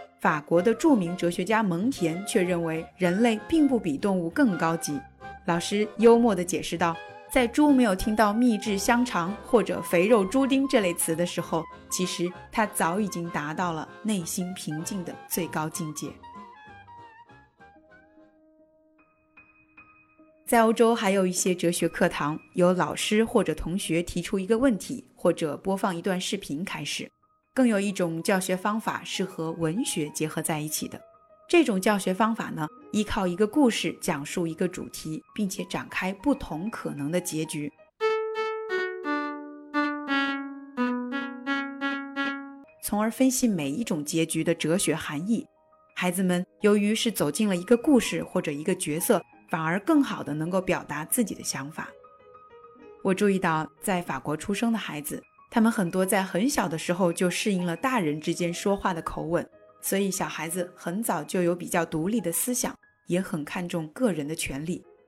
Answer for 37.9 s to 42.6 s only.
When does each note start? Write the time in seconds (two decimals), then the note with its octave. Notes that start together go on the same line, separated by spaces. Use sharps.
38.01 A4
38.35 A4
38.69 F#4
39.04 D4
39.74 D4
40.08 C#4
40.77 B3
41.12 C#4
41.47 C#4
41.82 C#4
42.16 C#4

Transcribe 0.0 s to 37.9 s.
法国的著名哲学家蒙田却认为人类并不比动物更高级。老师幽默地解释道。在猪没有听到秘制香肠或者肥肉猪丁这类词的时候，其实他早已经达到了内心平静的最高境界。在欧洲，还有一些哲学课堂，由老师或者同学提出一个问题，或者播放一段视频开始。更有一种教学方法是和文学结合在一起的。这种教学方法呢，依靠一个故事讲述一个主题，并且展开不同可能的结局，